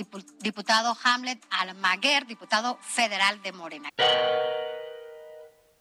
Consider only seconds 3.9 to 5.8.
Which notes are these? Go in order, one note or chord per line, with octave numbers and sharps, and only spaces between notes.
A#4 B4 D#5 F#5 G5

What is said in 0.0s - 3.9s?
diputado Hamlet Almaguer, diputado federal de Morena.